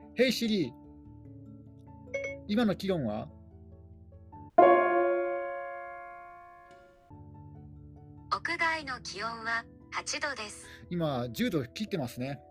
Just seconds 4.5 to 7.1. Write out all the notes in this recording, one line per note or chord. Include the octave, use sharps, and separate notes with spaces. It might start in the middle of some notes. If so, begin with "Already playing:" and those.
F4 C#5